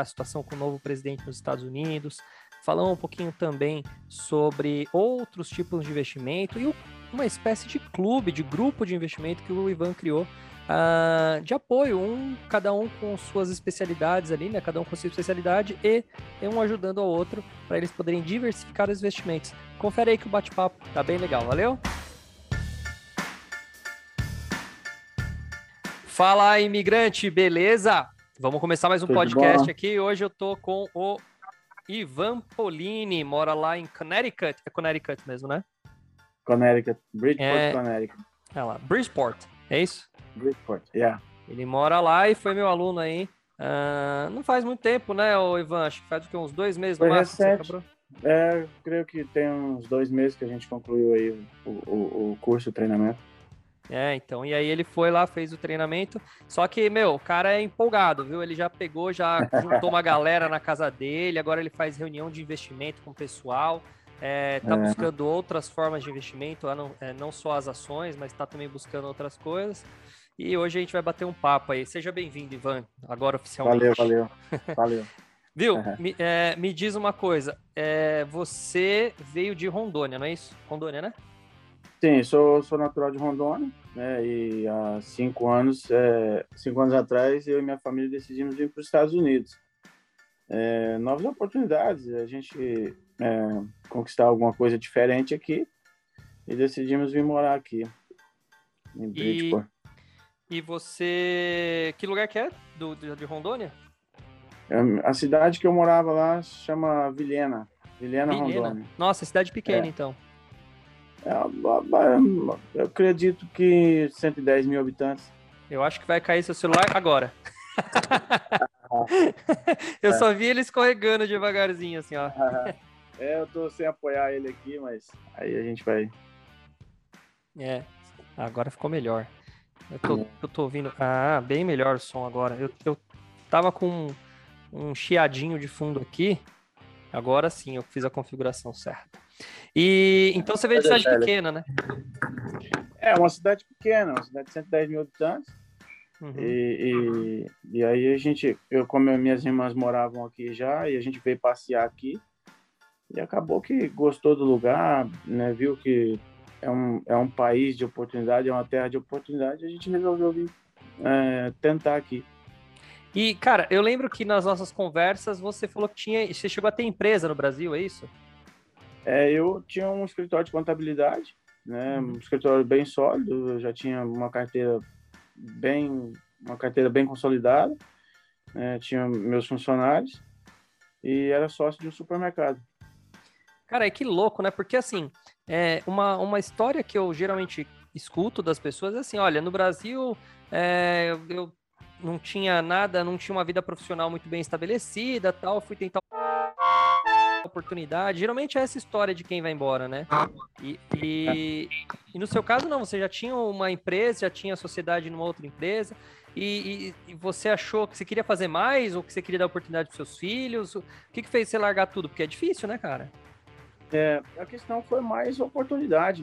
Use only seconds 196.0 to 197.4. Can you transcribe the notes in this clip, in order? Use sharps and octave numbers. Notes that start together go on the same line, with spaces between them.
A#3 A4 D#5 G5
C5 F5 A#5 C6 C#6
E4 A4 A5